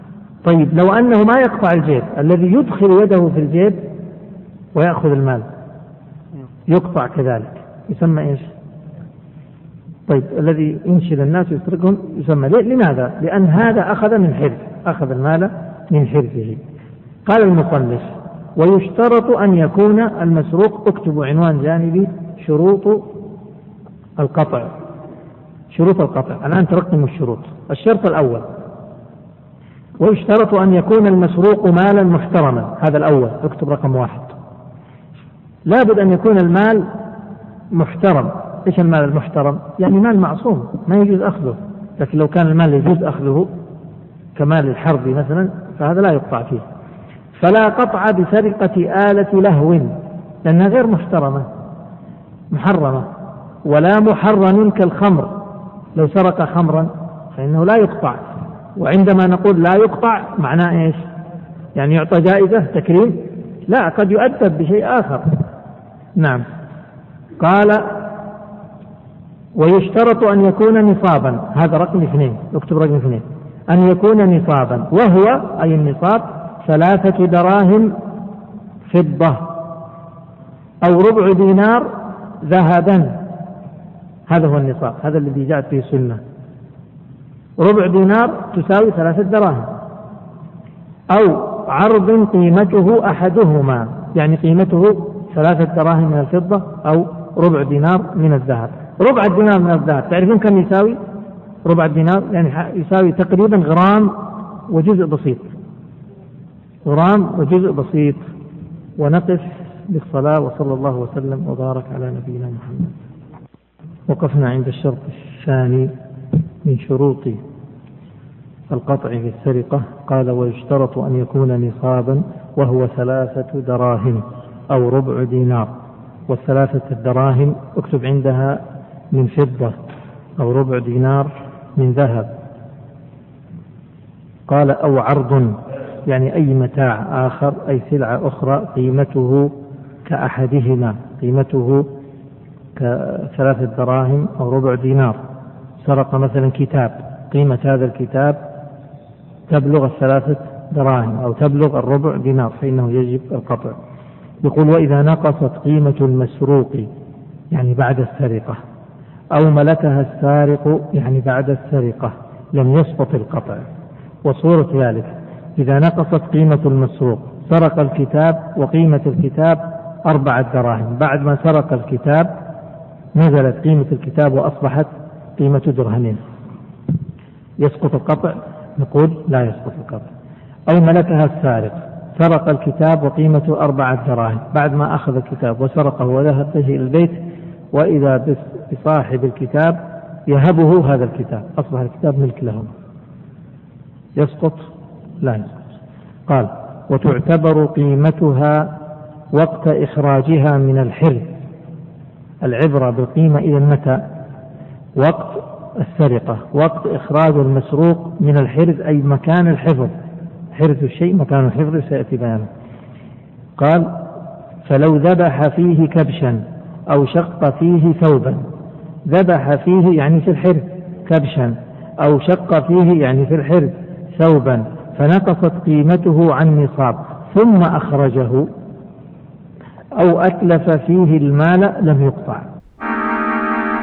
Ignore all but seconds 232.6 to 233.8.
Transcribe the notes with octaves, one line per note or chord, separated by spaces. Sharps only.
A3 A#3 C#4 D#4 G4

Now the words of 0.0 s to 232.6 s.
طيب لو أنه ما يقطع الجيب الذي يدخل يده في الجيب ويأخذ المال. يقطع كذلك. يسمى إيش؟ طيب الذي ينشل الناس ويسرقهم يسمى لماذا؟ لأن هذا أخذ من حرز أخذ المال من حرزه قال المصنف ويشترط أن يكون المسروق اكتبوا عنوان جانبي شروط القطع. شروط القطع. الآن ترقم الشروط. الشرط الأول ويشترط أن يكون المسروق مالا محترما. هذا الأول اكتب رقم واحد. لابد أن يكون المال محترم. إيش المال المحترم؟ يعني مال معصوم ما يجوز أخذه، لكن لو كان المال يجوز أخذه كمال الحرب مثلا فهذا لا يقطع فيه. فلا قطع بسرقة آلة لهو لأنها غير محترمة محرمة ولا محرم كالخمر لو سرق خمرا فإنه لا يقطع وعندما نقول لا يقطع معناه إيش؟ يعني يعطى جائزة تكريم؟ لا قد يؤدب بشيء آخر نعم قال ويشترط أن يكون نصابا. هذا رقم اثنين اكتب رقم اثنين. أن يكون نصابا. وهو أي النصاب ثلاثة دراهم فضة أو ربع دينار ذهبا. هذا هو النصاب. هذا الذي جاءت به السنة. ربع دينار تساوي ثلاثة دراهم. أو عرض قيمته أحدهما يعني قيمته ثلاثة دراهم من الفضة أو ربع دينار من الذهب. ربع الدينار من الذهب. تعرفون كم يساوي؟ ربع الدينار يعني يساوي تقريبا غرام وجزء بسيط. غرام وجزء بسيط. ونقف للصلاة وصلى الله وسلم وبارك على نبينا محمد. وقفنا عند الشرط الثاني من شروط القطع في السرقة. قال ويشترط أن يكون نصابا وهو ثلاثة دراهم أو ربع دينار. والثلاثة الدراهم اكتب عندها من فضة أو ربع دينار من ذهب. قال أو عرض يعني أي متاع آخر أي سلعة أخرى قيمته كأحدهما قيمته كثلاثة دراهم أو ربع دينار. سرق مثلا كتاب قيمة هذا الكتاب تبلغ الثلاثة دراهم أو تبلغ الربع دينار فإنه يجب القطع. يقول وإذا نقصت قيمة المسروق يعني بعد السرقة أو ملكها السارق يعني بعد السرقة لم يسقط القطع. وصورة ذلك إذا نقصت قيمة المسروق سرق الكتاب وقيمة الكتاب أربعة دراهم. بعد ما سرق الكتاب نزلت قيمة الكتاب وأصبحت قيمة درهمين. يسقط القطع؟ نقول لا يسقط القطع. أو ملكها السارق سرق الكتاب وقيمته أربعة دراهم. بعد ما أخذ الكتاب وسرقه وذهب به إلى البيت وإذا بصاحب الكتاب يهبه هذا الكتاب. أصبح الكتاب ملك لهم. يسقط؟ لا يسقط. قال وتعتبر قيمتها وقت إخراجها من الحرز. العبرة بالقيمة إذا متى وقت السرقة وقت إخراج المسروق من الحرز أي مكان الحفظ. حرز الشيء مكان الحفظ سيأتي بيانه. قال فلو ذبح فيه كبشا أو شق فيه ثوبا. ذبح فيه يعني في الحرز كبشا. أو شق فيه يعني في الحرز ثوبا. فنقصت قيمته عن نصاب. ثم أخرجه. أو أتلف فيه المال لم يقطع.